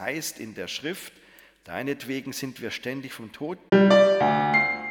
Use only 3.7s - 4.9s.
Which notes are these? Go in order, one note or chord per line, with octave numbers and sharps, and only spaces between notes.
G3
D5
D2
C7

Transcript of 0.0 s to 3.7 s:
heißt in der Schrift, Deinetwegen sind wir ständig vom Tod